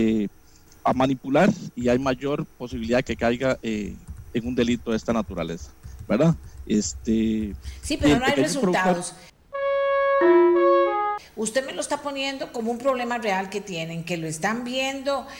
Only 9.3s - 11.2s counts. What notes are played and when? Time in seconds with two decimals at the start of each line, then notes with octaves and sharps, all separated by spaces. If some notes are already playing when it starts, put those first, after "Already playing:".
9.54 C#5
10.21 E4 F4
10.55 C#5
10.86 G#4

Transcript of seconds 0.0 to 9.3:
a manipular y hay mayor posibilidad de que caiga en un delito de esta naturaleza, ¿verdad? Este, sí, pero no hay resultados.